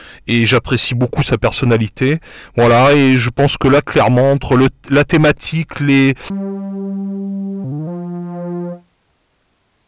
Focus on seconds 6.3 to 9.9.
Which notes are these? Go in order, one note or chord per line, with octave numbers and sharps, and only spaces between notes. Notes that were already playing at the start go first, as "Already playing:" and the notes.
Already playing: G3
C3
D3
D#3
F3